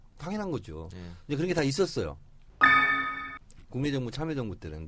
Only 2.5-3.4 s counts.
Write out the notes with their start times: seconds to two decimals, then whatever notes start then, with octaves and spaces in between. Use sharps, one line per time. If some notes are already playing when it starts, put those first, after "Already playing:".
2.61 D#6 A6 C#7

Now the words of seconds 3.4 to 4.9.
국민정부 참여 정부 때는.